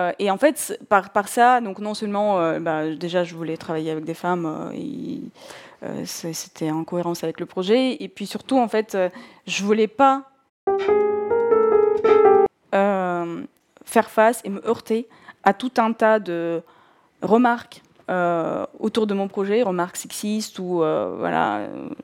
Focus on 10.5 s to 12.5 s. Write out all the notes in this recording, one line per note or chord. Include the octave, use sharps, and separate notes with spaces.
G4
G#4
A#4
A4
G#4
A4
G#4
G4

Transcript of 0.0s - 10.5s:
et, en fait, par, par ça, donc non seulement, bah, déjà, je voulais travailler avec des femmes, c'était en cohérence avec le projet, et puis surtout, en fait, je voulais pas